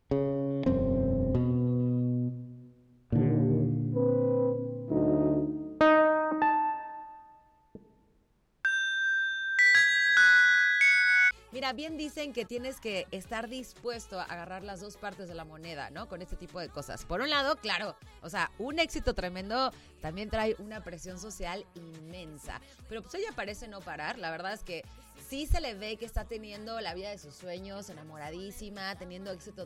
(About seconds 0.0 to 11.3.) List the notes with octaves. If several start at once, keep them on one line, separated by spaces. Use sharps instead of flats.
C#3
E1 F#2 C4
B2
D#2 A#2 D3
C4 B4
D2 F#3 D#4
D#4
A5
G6
B6
G#6
F#6
C#7